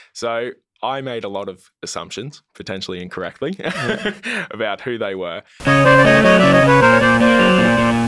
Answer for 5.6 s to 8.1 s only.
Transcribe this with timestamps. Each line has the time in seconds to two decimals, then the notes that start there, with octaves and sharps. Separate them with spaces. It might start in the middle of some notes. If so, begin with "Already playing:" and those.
5.66 C#3 C#5 D#5
5.85 C#3 C5 D5
5.98 D5
6.04 A3 C#5 D#5
6.24 F#3 C#5 D#5
6.39 C#3 D5 E5
6.52 C#5 D#5
6.62 C#3
6.67 B4 C#5
6.81 A#2 A#4 C5
6.92 C#5
7.01 A#2 C5 D5
7.20 A#3 C5 D5
7.39 F#3
7.58 A#2
7.78 A#2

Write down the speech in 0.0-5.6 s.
So I made a lot of assumptions, potentially incorrectly, about who they were.